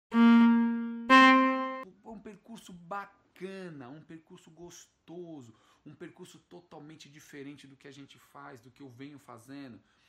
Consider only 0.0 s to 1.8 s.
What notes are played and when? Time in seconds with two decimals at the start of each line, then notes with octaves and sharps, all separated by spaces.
0.13 A#3
1.10 C4